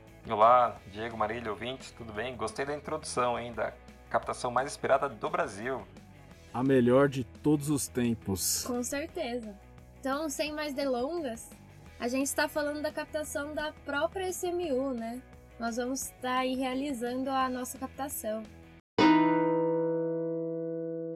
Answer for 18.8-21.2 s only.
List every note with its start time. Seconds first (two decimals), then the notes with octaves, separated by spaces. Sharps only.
18.98 E3 D#4 B4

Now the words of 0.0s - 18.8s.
Olá, Diego, Marília, ouvintes, tudo bem? Gostei da introdução, hein, da captação mais esperada do Brasil. A melhor de todos os tempos. Com certeza. Então, sem mais delongas, a gente está falando da captação da própria SMU, né? Nós vamos estar aí realizando a nossa captação.